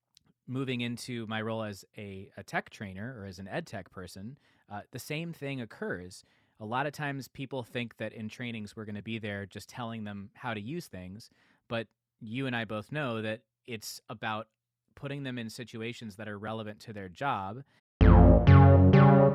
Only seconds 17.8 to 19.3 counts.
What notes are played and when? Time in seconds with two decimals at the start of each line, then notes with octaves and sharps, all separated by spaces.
18.01 A1 F2
18.47 F#2 C#3
18.93 C#3 G3